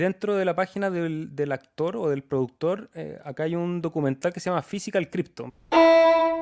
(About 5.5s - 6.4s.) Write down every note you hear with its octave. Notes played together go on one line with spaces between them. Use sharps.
E4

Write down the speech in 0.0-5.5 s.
dentro de la página del, actor o del productor, eh, acá hay un documental que se llama Physical Crypto,